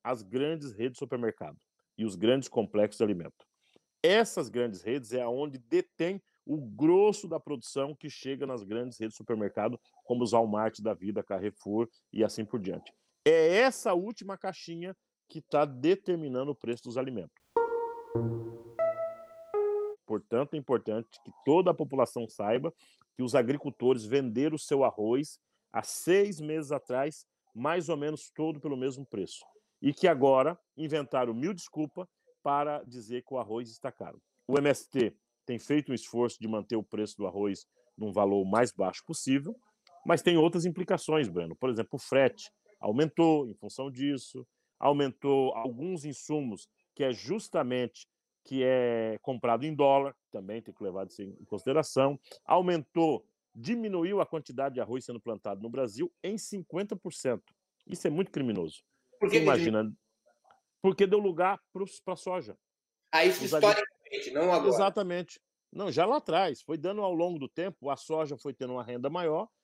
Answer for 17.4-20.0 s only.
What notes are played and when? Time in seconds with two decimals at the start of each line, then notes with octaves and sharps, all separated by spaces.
17.57 A#4
18.15 A#2
18.79 E5
19.54 G#4